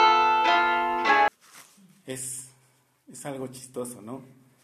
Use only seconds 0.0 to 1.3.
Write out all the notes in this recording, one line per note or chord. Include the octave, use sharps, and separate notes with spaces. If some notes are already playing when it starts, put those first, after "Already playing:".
Already playing: B3 F4 A4
B3 D4 F4
A3 D4 F4 G#4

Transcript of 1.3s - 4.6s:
Es es algo chistoso, ¿no?